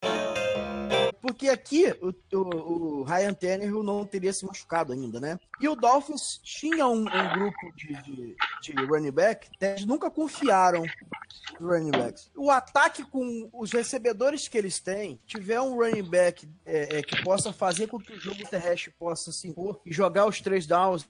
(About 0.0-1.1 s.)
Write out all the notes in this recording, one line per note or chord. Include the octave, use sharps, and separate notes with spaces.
F#3 G#3 A3 C#4 D#4 F4
D#5
C5 D#5 F5
C#2
C3 G3 A#3 C4 C5 D6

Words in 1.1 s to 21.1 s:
Porque aqui o, o, o Ryan Tannehill não teria se machucado ainda, né? E o Dolphins tinha um, um grupo de, de, de running back, eles nunca confiaram nos running backs. O ataque com os recebedores que eles têm, tiver um running back é, é, que possa fazer com que o jogo terrestre possa se impor e jogar os três downs,